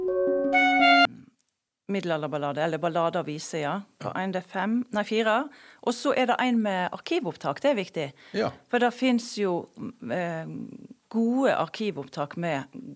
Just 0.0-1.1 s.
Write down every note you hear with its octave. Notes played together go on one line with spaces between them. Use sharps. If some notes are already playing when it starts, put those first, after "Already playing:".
Already playing: F#4
C#5
C#4
C#4
F#5
C#4
C#4 F5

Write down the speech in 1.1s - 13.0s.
middelalderballade, eller ballade og vise, ja, på én, det er fem, nei, fire. Og så er det en med arkivopptak, det er viktig. Ja. For det fins jo eh, gode arkivopptak med